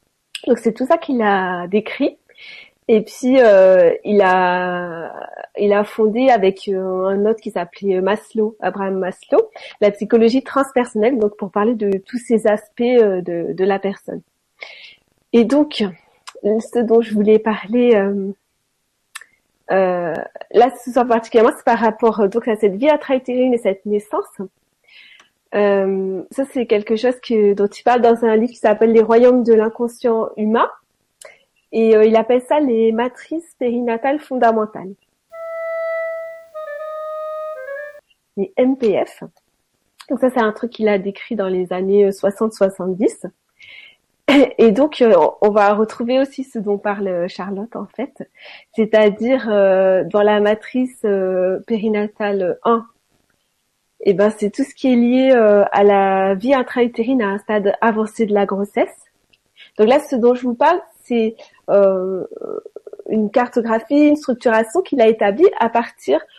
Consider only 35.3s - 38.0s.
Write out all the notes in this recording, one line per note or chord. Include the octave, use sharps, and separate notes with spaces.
E5
D#5
D5
D#5
C5
C#5
D5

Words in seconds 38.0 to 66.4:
les MPF. Donc ça, c'est un truc qu'il a décrit dans les années 60-70. Et donc, euh, on va retrouver aussi ce dont parle Charlotte, en fait. C'est-à-dire, euh, dans la matrice périnatale 1, et ben c'est tout ce qui est lié à la vie intra-utérine à un stade avancé de la grossesse. Donc là, ce dont je vous parle, c'est une cartographie, une structuration qu'il a établie à partir